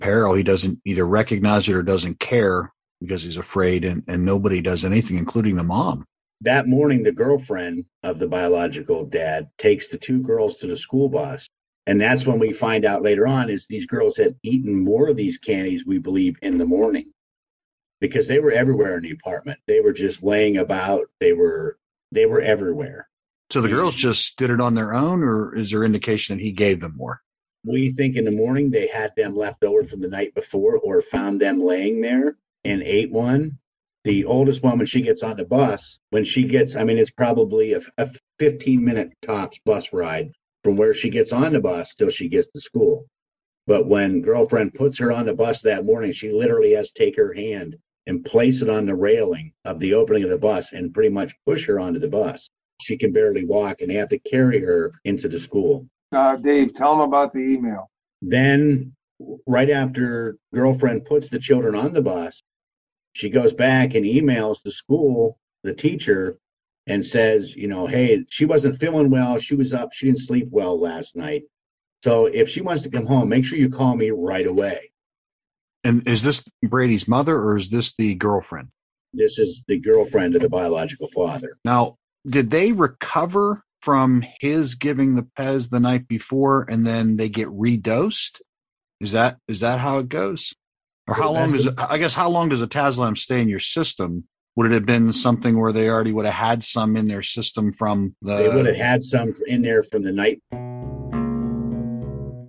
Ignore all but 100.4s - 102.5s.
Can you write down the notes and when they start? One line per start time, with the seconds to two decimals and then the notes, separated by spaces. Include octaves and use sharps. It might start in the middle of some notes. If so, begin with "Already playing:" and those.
100.52 B2
100.82 C#2
101.12 C#2 A#3
101.43 B2
101.72 B2
102.02 C#2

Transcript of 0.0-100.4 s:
peril, he doesn't either recognize it or doesn't care because he's afraid and, and nobody does anything, including the mom. That morning, the girlfriend of the biological dad takes the two girls to the school bus. And that's when we find out later on is these girls had eaten more of these candies, we believe, in the morning because they were everywhere in the apartment. They were just laying about. They were they were everywhere. So the girls just did it on their own, or is there indication that he gave them more? We think in the morning they had them left over from the night before or found them laying there and ate one. The oldest one, when she gets on the bus, when she gets, I mean, it's probably a, a 15 minute tops bus ride from where she gets on the bus till she gets to school. But when girlfriend puts her on the bus that morning, she literally has to take her hand and place it on the railing of the opening of the bus and pretty much push her onto the bus. She can barely walk and they have to carry her into the school. Uh, Dave, tell them about the email. Then, right after girlfriend puts the children on the bus, she goes back and emails the school, the teacher, and says, you know, hey, she wasn't feeling well. She was up. She didn't sleep well last night. So if she wants to come home, make sure you call me right away. And is this Brady's mother or is this the girlfriend? This is the girlfriend of the biological father. Now, did they recover from his giving the Pez the night before and then they get redosed? Is that is that how it goes? Or how long does it, I guess how long does etizolam stay in your system? Would it have been something where they already would have had some in their system from the They would have had some in there from the night